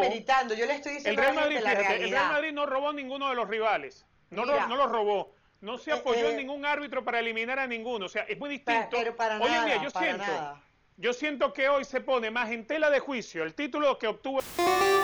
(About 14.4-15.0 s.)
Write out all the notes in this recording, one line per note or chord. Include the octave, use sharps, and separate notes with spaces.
F4
F#4 D5
G4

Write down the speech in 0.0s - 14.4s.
Yo le estoy diciendo el Real Madrid, el Real Madrid no robó ninguno de los rivales. No, lo, no los robó. No se eh, apoyó en eh, ningún árbitro para eliminar a ninguno. O sea, es muy distinto. Pero para hoy en día yo siento, yo siento que hoy se pone más en tela de juicio el título que obtuvo